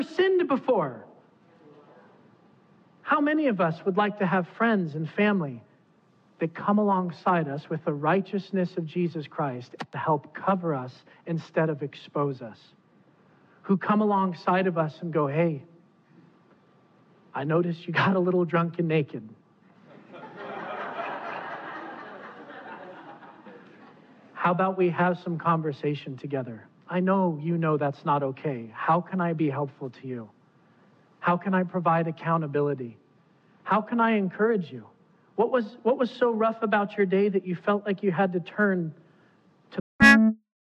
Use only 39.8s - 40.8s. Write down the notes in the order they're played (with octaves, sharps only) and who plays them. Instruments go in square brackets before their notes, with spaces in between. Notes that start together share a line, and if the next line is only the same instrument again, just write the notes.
[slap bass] A3 [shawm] C#4